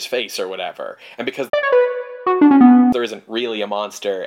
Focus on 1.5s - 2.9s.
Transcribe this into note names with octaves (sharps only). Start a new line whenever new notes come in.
D5
C#5
B4
F#4
D4
C#4
B3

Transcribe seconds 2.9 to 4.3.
there isn't really a monster